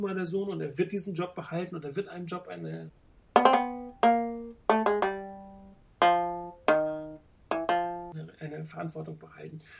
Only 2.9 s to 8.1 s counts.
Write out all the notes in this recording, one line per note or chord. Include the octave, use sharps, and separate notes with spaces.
B3
C4
B3
A#3
A3
G#3
G3
F3
D#3
E3
F3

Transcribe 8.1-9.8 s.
eine, eine Verantwortung behalten.